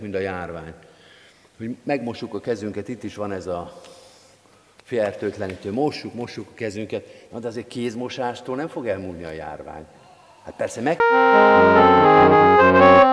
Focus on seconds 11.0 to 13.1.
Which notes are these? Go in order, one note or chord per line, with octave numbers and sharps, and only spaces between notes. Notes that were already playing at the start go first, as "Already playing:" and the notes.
Already playing: A#4
C4
G#3
F#2
C4 A4
D#3
G#4
F#2
G#4
F#2
F#2 C5
C5
C4 C#5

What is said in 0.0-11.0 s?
mint a járvány. Hogy megmossuk a kezünket, itt is van ez a fertőtlenítő, mossuk, mossuk a kezünket, na de azért kézmosástól nem fog elmúlni a járvány. Hát persze meg